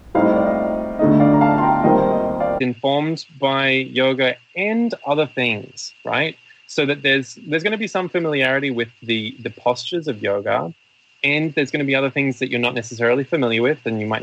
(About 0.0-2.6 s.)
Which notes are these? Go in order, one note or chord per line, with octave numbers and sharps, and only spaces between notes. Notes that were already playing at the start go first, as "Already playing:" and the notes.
A2 G3 C4 D#4 F5
D#5
D5
D#5
D2 D3 A3 D#4 D#5
D5 F5
A#5
F5 A5
C6
G5 A#5
D#2 D#3 G3 C4 D#5 G5
D#5
D5 F5